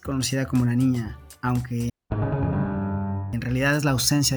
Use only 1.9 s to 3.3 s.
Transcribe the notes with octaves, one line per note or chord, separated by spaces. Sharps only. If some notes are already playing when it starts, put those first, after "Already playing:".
G#2
C#3
C#3
F2
G2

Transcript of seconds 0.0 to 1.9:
conocida como una niña, aunque